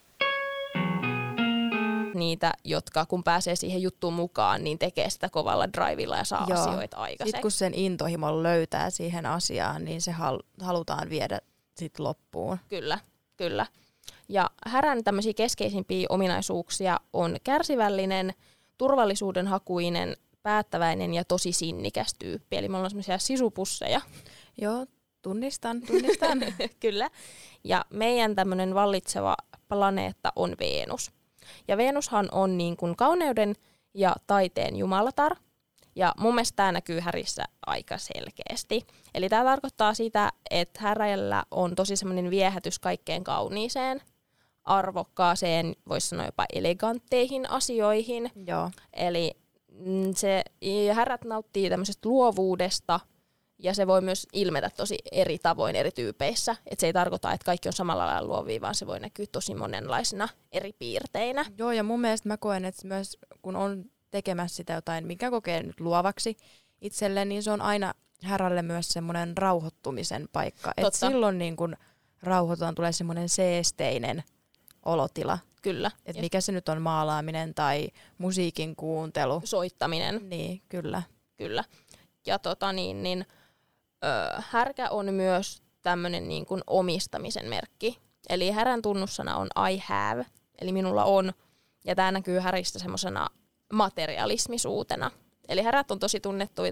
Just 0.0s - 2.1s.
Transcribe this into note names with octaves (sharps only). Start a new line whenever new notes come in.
C#5
E2 F#3
B2 G#4
A#3
A3 G#4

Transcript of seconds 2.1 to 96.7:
niitä, jotka kun pääsee siihen juttuun mukaan, niin tekee sitä kovalla drivilla ja saa Joo. asioita aikaiseksi. Sitten kun sen intohimon löytää siihen asiaan, niin se hal- halutaan viedä sit loppuun. Kyllä, kyllä. Ja härän tämmöisiä keskeisimpiä ominaisuuksia on kärsivällinen, turvallisuudenhakuinen, päättäväinen ja tosi sinnikäs tyyppi. Eli me ollaan semmoisia sisupusseja. Joo, tunnistan, tunnistan. Kyllä. Ja meidän tämmöinen vallitseva planeetta on Venus. Ja Venushan on niin kuin kauneuden ja taiteen jumalatar. Ja mun mielestä tämä näkyy härissä aika selkeästi. Eli tämä tarkoittaa sitä, että häräjällä on tosi semmoinen viehätys kaikkeen kauniiseen, arvokkaaseen, voisi sanoa jopa elegantteihin asioihin. Joo, Eli mm, se, härät nauttii tämmöisestä luovuudesta ja se voi myös ilmetä tosi eri tavoin eri tyypeissä. Et se ei tarkoita, että kaikki on samalla lailla luovia, vaan se voi näkyä tosi monenlaisina eri piirteinä. Joo, ja mun mielestä mä koen, että myös kun on tekemässä sitä jotain, mikä kokee nyt luovaksi itselle, niin se on aina härälle myös semmoinen rauhoittumisen paikka. Että Totta. silloin niin kun rauhoitutaan, tulee semmoinen seesteinen olotila. Kyllä. Ja mikä se nyt on maalaaminen tai musiikin kuuntelu. soittaminen, Niin, kyllä. kyllä. Ja tota niin, niin ö, härkä on myös tämmöinen niin kuin omistamisen merkki. Eli härän tunnussana on I have, eli minulla on. Ja tämä näkyy häristä semmoisena materialismisuutena. Eli härät on tosi tunnettuja